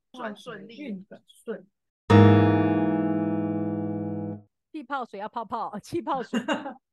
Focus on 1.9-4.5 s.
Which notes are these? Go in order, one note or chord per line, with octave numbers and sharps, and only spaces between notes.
G#2 E3 A#3